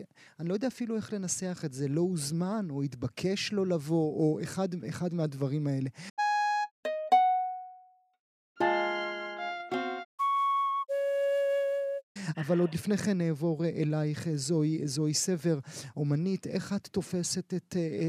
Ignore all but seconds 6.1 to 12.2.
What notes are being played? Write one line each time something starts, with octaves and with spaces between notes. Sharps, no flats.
G#5
D#5
F#5
G#3 F4 A5 C6 F6
F5
C4 F#4 F5
C#6
C#5